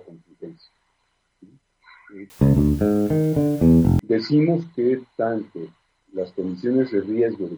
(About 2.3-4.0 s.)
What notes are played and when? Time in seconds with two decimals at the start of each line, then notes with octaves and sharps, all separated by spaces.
2.41 C#2
2.56 D2
2.81 G#2
3.10 D#3
3.36 D3
3.61 E2
3.85 F1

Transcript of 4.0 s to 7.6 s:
decimos que tanto las condiciones de riesgo de